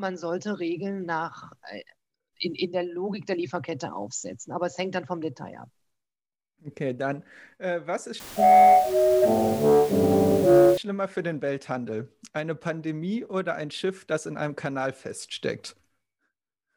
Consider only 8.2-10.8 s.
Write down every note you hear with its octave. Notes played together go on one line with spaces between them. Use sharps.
G#3 D5 E5 F#5
F#4 D#5
G1 A2
D2
A1 G2 C3 G3
C2 D3 F4 C#5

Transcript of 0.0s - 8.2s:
man sollte Regeln nach, äh, in, in der Logik der Lieferkette aufsetzen. Aber es hängt dann vom Detail ab. Okay, dann, äh, was ist